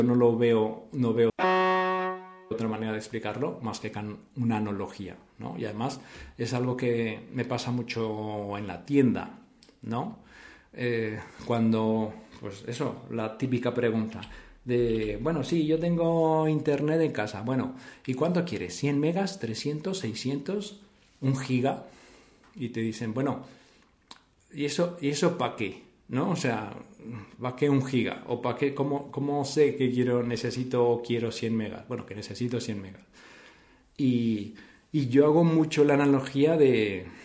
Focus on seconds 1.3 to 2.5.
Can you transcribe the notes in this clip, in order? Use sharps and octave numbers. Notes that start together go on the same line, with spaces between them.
F#3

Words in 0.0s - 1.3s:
no lo veo, no veo